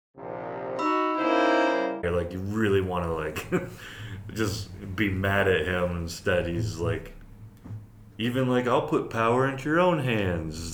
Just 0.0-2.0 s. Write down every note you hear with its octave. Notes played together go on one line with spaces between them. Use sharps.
A#1 D#2 C3
D#4 F#4 B5 E6
C#3 A#3 E4 C5
G3 A#4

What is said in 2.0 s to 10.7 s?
You're like you really want to like just be mad at him. Instead, he's like even like I'll put power into your own hands.